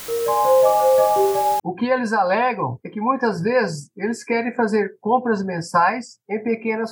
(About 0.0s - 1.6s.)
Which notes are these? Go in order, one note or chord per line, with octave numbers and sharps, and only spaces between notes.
A#4
D5 G#5 C6
C5
D#5 G#5 D6
C5
D#5 G#5 D6
G4
D5 G#5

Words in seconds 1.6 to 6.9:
O que eles alegam é que muitas vezes eles querem fazer compras mensais em pequenas